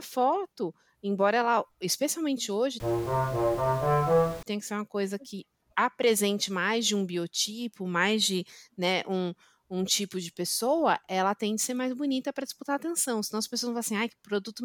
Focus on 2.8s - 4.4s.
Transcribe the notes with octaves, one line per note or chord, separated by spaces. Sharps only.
A#2
C3
A#2
C3
D3
E3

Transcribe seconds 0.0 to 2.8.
foto, embora ela, especialmente hoje,